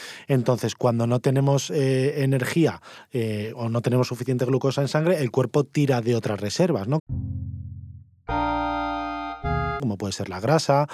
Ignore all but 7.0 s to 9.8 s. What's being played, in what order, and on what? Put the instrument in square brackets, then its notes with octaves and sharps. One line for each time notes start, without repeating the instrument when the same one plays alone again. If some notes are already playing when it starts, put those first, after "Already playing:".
[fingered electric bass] F2 G#2 C3
[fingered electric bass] A#1 [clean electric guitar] D4 A#4 [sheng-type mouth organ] F5 G5 D#6
[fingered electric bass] A#1 D#2 B2 [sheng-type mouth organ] G#4 F5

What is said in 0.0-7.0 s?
Entonces, cuando no tenemos eh, energía eh, o no tenemos suficiente glucosa en sangre, el cuerpo tira de otras reservas, ¿no?